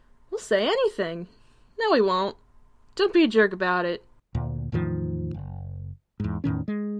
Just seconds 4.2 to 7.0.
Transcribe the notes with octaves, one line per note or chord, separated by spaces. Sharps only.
D2 A#2
E2 A2 D#3 F3
F#1
E2 G#2
E2 A2 D#3 C#4
G#3